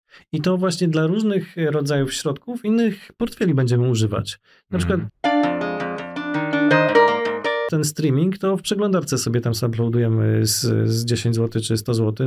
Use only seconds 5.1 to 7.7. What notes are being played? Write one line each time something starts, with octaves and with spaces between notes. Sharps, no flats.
D4 D5 F5
F2
G#3
F2
F2
D4
D#3
D4
D#3 C5 D#5
G#2
A#4 D5
A#3
G#2
A#4 D5